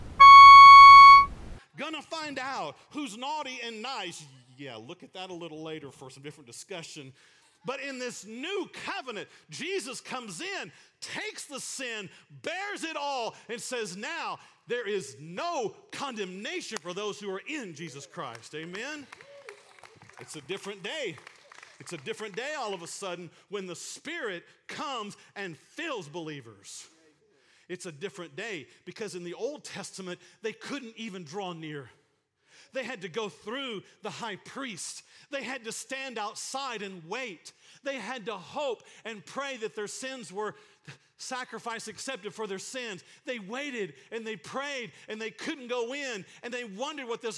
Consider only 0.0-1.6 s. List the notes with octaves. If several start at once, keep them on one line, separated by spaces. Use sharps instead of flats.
C#6